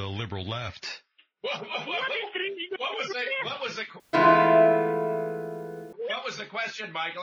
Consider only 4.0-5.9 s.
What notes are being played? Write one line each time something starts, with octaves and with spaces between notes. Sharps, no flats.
E3 G#3 A3 B3 E4 F4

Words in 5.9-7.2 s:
what was the question, Michael?